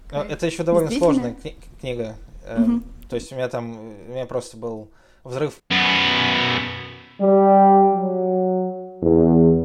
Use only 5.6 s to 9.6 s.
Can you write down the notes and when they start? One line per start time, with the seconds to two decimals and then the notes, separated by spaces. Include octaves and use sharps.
5.71 F#2 B3
7.21 G3
7.95 F#3
9.03 E2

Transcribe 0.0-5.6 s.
Ну, это еще довольно сложная кни- книга. Угу. То есть у меня там, у меня просто был взрыв